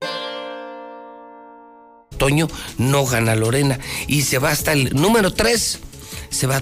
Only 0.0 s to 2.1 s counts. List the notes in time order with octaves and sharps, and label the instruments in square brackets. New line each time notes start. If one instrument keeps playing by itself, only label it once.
[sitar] A#3 D4 C5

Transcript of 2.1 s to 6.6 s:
Toño no gana Lorena. Y se va hasta el número 3, se va